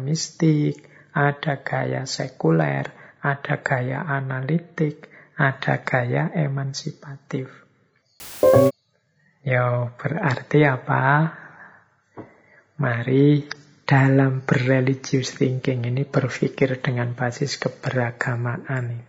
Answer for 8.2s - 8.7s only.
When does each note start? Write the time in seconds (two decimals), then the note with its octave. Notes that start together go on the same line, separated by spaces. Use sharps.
8.43 C5
8.53 C3 C#5